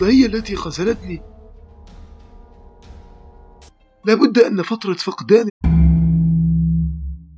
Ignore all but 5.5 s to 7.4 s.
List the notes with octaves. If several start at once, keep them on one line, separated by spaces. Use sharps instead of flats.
C#2 E3